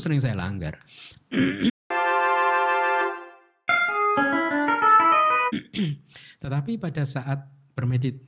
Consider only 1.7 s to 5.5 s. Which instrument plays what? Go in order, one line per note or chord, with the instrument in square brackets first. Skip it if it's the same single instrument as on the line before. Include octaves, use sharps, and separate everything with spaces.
[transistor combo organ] F4 G4 C5 A5
[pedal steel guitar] F5
G#4
C#4
E4
D4
A#4
A4
E4
D#5
B4